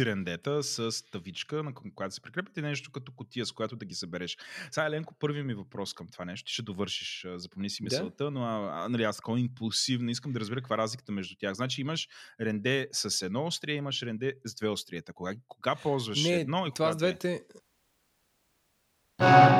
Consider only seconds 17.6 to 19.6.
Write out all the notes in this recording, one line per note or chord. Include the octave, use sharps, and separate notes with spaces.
B1 C#3 F#4 C#5 F#5